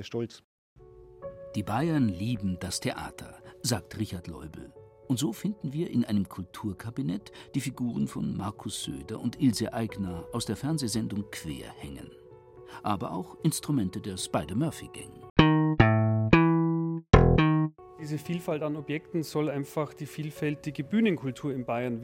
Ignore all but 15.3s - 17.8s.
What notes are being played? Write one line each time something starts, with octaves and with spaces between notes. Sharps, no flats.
D#3
A2
E3
E1
D#3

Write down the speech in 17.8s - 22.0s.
Diese Vielfalt an Objekten soll einfach die vielfältige Bühnenkultur in Bayern